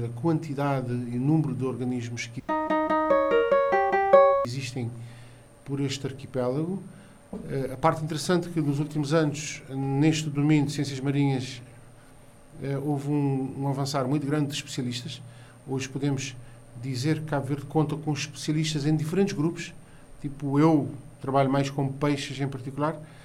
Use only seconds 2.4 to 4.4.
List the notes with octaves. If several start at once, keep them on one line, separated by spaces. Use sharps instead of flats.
D#4
D#4
D#4
C#5
A#4
C#5
G4
G4
C#5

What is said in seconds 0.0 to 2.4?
da quantidade e número de organismos que